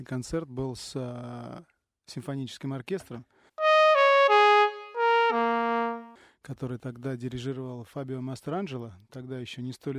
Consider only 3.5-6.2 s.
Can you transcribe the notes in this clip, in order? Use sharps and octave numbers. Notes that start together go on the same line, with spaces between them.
D#5
C#5
G#4
A#4
A#3